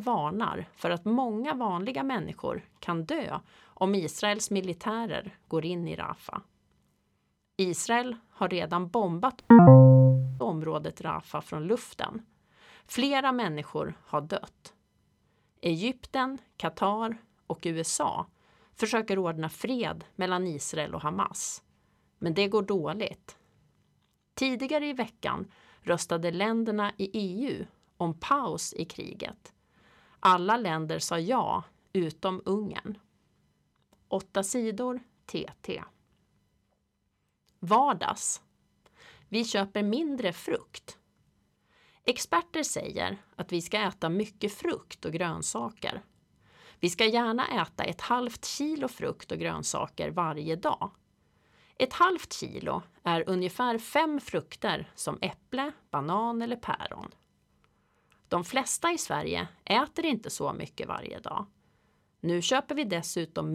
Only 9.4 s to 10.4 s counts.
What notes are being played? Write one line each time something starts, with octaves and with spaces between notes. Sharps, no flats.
A#3
F3
C3